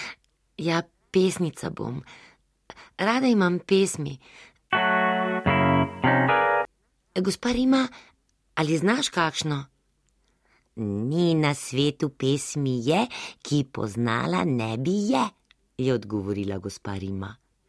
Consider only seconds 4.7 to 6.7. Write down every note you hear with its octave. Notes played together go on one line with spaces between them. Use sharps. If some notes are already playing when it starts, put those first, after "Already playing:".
F#3 A3 F#4
F#2 C#3 A#3 E4
C3 F3 C#4 D#4
G#4 A#4 B4 D5 F5 G#5